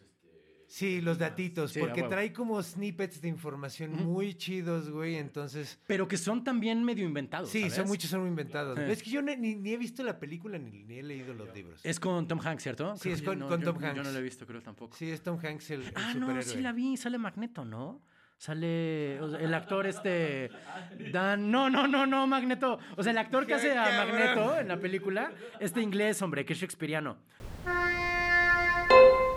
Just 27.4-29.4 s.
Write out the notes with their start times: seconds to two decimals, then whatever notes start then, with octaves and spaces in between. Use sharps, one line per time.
27.67 F4
28.90 C5